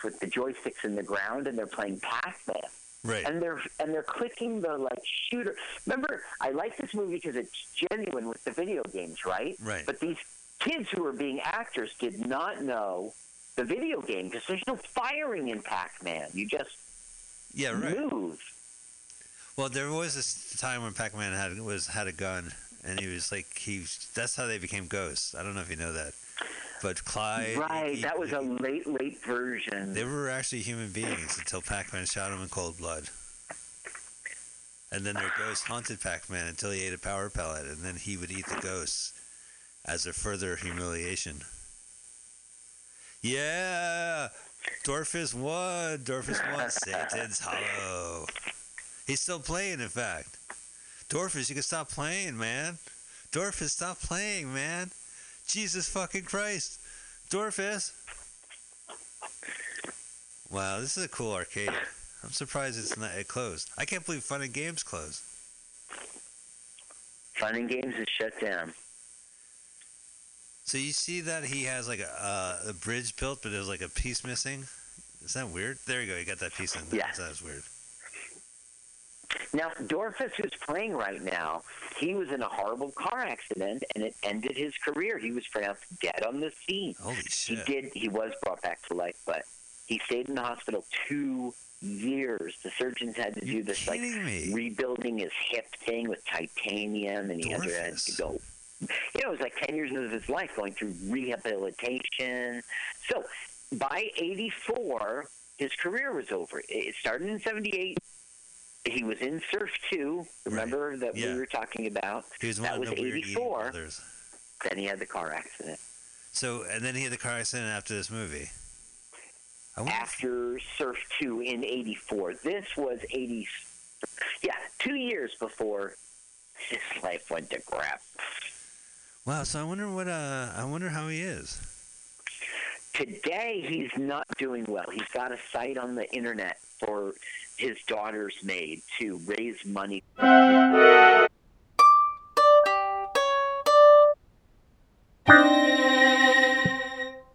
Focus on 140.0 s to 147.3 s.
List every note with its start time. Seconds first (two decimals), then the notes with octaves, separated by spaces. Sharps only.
140.20 C4 E5 F#5
140.71 F#4 A4 A#4 D#5 E5 F#5
141.79 D6
142.37 D5
142.66 G4
143.15 C#5
143.66 D5
145.28 C4 D4 D#4 G5 A#6